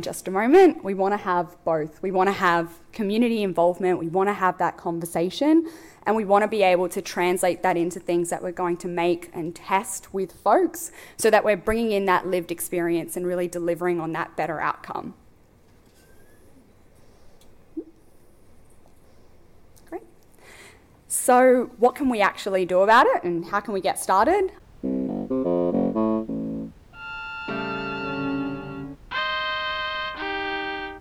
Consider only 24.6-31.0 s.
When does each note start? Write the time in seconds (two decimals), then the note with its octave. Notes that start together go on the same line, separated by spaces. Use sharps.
24.83 C2
25.08 G1
25.30 C3
25.44 F2
25.72 F#1
25.95 A2
26.28 A1
26.97 A5 F6
27.48 C#3 G3 A3
27.97 D3 C#4
29.11 C5 D#5
30.17 D#4 G4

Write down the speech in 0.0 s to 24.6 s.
just a moment, we want to have both. We want to have community involvement, we want to have that conversation, and we want to be able to translate that into things that we're going to make and test with folks so that we're bringing in that lived experience and really delivering on that better outcome. So, what can we actually do about it and how can we get started?